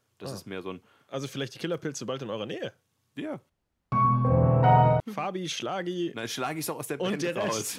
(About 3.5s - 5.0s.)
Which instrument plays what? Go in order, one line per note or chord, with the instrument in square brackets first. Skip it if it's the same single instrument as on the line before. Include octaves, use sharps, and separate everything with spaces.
[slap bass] B2 G#3 B3 [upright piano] C#6
[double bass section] E2 D3 E3 [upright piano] C4
[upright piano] D#5 F#5 A#5